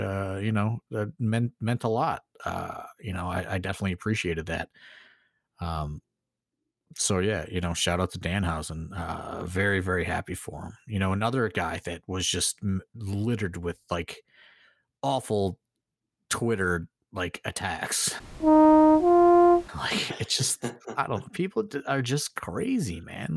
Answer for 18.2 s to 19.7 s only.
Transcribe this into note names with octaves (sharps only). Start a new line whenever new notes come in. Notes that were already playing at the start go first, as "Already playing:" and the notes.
D#4
F4